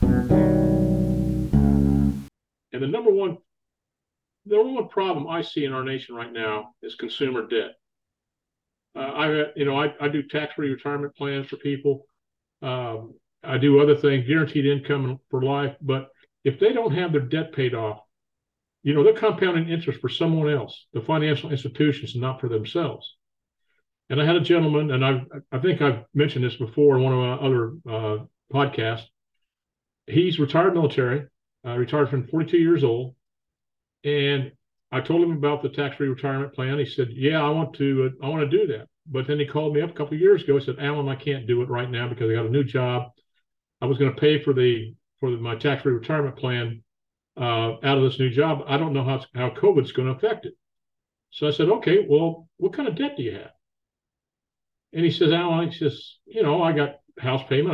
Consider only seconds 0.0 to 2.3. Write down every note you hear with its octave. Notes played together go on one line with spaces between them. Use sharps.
C2 F#2 B2
B1 D#3 F#3 G3
C#2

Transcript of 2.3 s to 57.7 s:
And the number one, the number one problem I see in our nation right now is consumer debt. Uh, I, you know, I, I do tax-free retirement plans for people. Um, I do other things, guaranteed income for life. But if they don't have their debt paid off, you know, they're compounding interest for someone else, the financial institutions, not for themselves. And I had a gentleman, and I I think I've mentioned this before in one of my other uh, podcasts. He's retired military, uh, retired from 42 years old, and I told him about the tax-free retirement plan. He said, "Yeah, I want to. Uh, I want to do that." But then he called me up a couple of years ago. He said, "Alan, I can't do it right now because I got a new job. I was going to pay for the for the, my tax-free retirement plan uh, out of this new job. I don't know how how COVID's going to affect it." So I said, "Okay, well, what kind of debt do you have?" And he says, Alan, he says, you know, I got house payment.